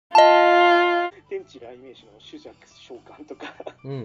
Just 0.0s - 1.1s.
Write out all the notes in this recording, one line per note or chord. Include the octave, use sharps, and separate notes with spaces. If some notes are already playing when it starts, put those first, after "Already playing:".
F4 D#5 A5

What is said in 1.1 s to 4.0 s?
天地雷鳴士の主役召喚とか。